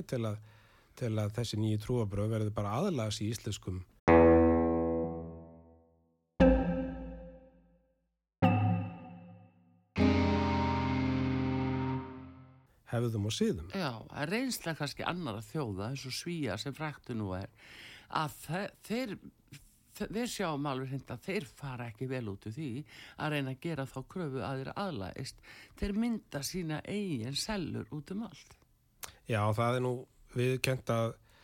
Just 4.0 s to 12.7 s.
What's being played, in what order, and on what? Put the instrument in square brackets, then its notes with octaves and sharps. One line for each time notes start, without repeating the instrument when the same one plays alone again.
[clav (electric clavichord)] E2
[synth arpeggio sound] A1 F3 C4 C5
G#2 F3 B3 F#5 E7
[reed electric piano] F2 G#3 [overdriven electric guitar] C3 D#4 [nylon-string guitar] C4 D4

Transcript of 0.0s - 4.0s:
Ég tel að, tel að þessi nýju trúabröð verði bara aðlags í íslenskum